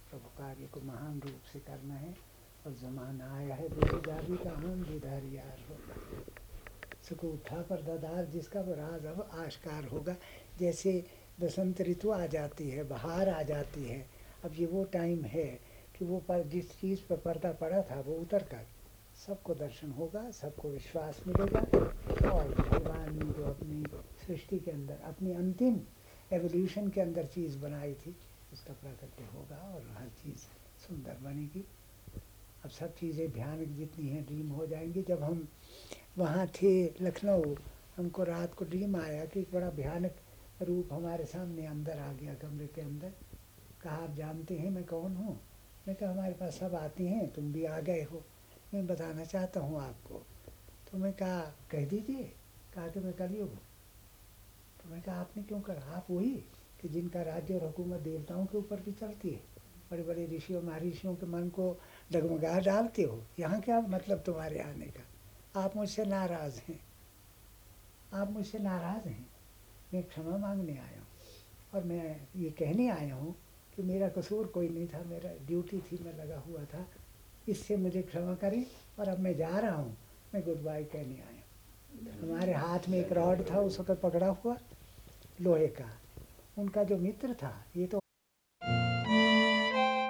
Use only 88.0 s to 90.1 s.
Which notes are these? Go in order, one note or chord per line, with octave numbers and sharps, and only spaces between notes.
F2 A#2 F5
A3 D5 B5
C5 G5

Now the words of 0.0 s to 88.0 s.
प्रभु कार्य को महान रूप से करना है और जमाना आया है बेजाबी का हम दीदार यार होगा। सुख उठा पर ददार जिसका राज अब आश्कार होगा। जैसे बसंत ऋतु आ जाती है, बाहर आ जाती है, अब ये वो टाइम है कि वो पर जिस चीज़ पर पर्दा पड़ा था, वो उतर कर सबको दर्शन होगा, सबको विश्वास मिलेगा, और भगवान ने जो अपनी सृष्टि के अंदर, अपनी अंतिम एवोल्यूशन के अंदर चीज़ बनाई थी, उसका प्राकट्य होगा और हर चीज़ सुंदर बनेगी। अब सब चीज़ें भयानक जितनी हैं ड्रीम हो जाएँगी। जब हम वहाँ थे लखनऊ, हमको रात को ड्रीम आया कि एक बड़ा भयानक रूप हमारे सामने अंदर आ गया, कमरे के अंदर। कहा, आप जानते हैं मैं कौन हूँ? मैं कहा, हमारे पास सब आती हैं, तुम भी आ गए हो। मैं बताना चाहता हूँ आपको। तो मैं कहा, कह दीजिए। कहा कि, मैं कलयुग तो मैं कहा, आपने क्यों कहा आप वही कि जिनका राज्य और हुकूमत देवताओं के ऊपर भी चलती है। बड़े बड़े ऋषियों, महर्षियों के मन को डगमगा डालते हो। यहाँ क्या मतलब तुम्हारे आने का? आप मुझसे नाराज़ हैं। आप मुझसे नाराज़ हैं। मैं क्षमा मांगने आया हूँ। और मैं ये कहने आया हूँ कि मेरा कसूर कोई नहीं था। मेरा ड्यूटी थी, मैं लगा हुआ था। इससे मुझे क्षमा करें और अब मैं जा रहा हूँ। मैं गुड बाय कहने आया। हमारे हाथ में एक रॉड था, उस वक्त पकड़ा हुआ, लोहे का। उनका जो मित्र था, ये तो